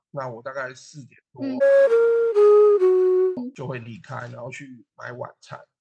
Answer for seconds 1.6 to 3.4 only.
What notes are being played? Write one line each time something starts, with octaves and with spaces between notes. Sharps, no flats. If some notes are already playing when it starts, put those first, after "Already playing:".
Already playing: C#5
A#4
G#4
F#4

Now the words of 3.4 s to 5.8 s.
就会离开，然后去买晚餐，